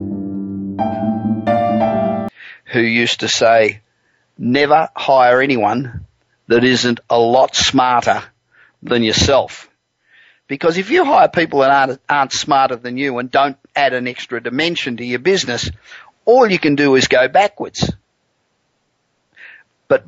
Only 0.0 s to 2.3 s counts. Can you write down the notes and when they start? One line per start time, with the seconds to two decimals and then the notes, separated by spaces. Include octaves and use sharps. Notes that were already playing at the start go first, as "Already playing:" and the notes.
Already playing: G2 E3 G3
0.11 G2
0.34 G2
0.57 G3
0.79 A2 E5 G5
1.02 A2
1.24 A2
1.47 A2 D5 F5
1.69 A2
1.80 E5 G5
1.92 G3